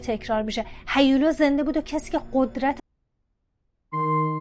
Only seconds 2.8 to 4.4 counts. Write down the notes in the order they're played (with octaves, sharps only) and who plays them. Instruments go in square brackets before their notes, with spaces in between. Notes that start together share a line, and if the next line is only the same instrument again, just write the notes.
[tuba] D#3 [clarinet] C6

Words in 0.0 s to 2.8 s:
تکرار میشه. هیولا زنده بود و کسی که قدرت